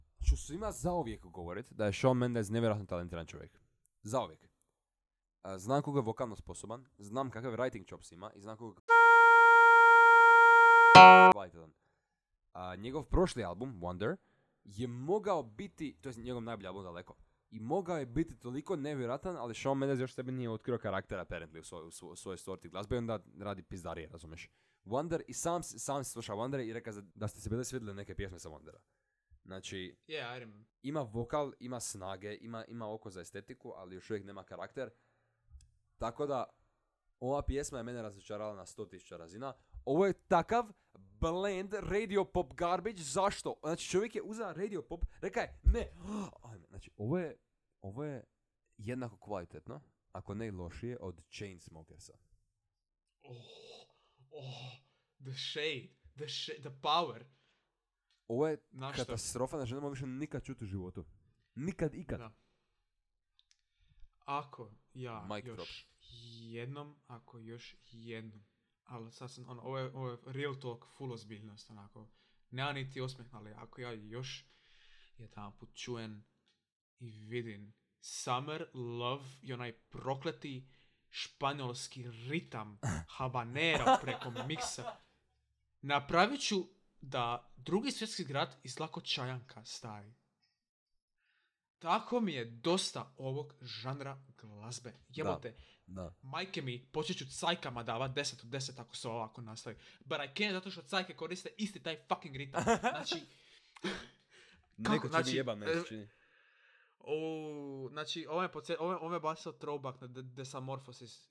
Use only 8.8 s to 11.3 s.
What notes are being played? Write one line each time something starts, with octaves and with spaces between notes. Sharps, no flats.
A#4
F#3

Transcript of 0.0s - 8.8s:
ću svima zauvijek govorit da je Shawn Mendes nevjerojatno talentiran čovjek. Zauvijek. Uh, znam koga je vokalno sposoban, znam kakav writing chops ima i znam koga je